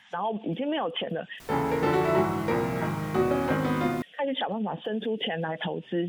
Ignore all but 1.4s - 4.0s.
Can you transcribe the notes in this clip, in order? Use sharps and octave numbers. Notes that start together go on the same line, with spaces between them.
D#2 C#3 E3 A4
A#4
F#2 D3 F3 A4
F#4
E4
G#2 E3 F#4
C2 A#2 F3 A#4
G#2 D#3
E2 B2 F#4
C#4
G#2 D#3 C4
B3
B2 F4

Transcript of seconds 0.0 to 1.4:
然后已经没有钱了，